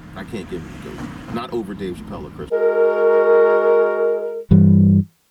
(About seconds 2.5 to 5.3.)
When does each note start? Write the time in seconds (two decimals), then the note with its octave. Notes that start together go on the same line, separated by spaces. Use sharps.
2.51 G#3 F#4 A#4
4.51 G2 E3 G3